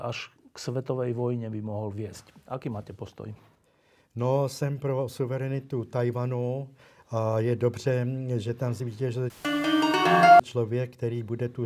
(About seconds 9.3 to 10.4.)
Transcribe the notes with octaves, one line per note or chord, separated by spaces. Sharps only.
D4
D#4
A#5
F#4
F2
F5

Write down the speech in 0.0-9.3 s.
až k svetovej vojne by mohol viesť. Aký máte postoj? No, jsem pro suverenitu Tajvanu a je dobře, že tam zvítězil